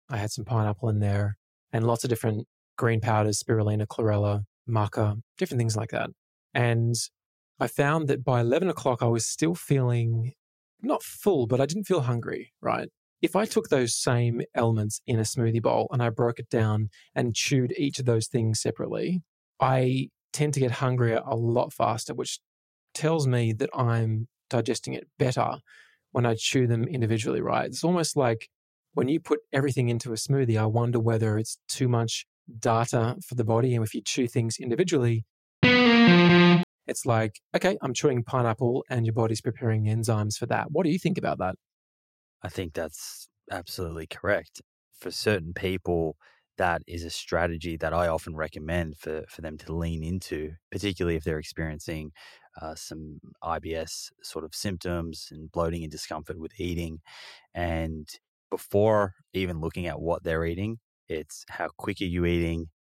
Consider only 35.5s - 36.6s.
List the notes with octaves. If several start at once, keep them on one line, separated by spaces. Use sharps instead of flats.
B3
A#3
F3
F3